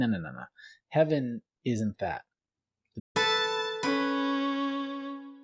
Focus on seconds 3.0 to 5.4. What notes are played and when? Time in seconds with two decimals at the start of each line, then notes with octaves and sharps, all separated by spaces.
3.16 A4 B4 A5
3.83 C#4 B4